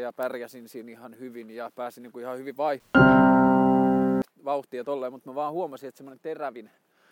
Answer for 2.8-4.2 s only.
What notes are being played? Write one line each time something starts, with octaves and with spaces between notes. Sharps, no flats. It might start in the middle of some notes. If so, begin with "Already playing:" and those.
C3 G3 C4 F6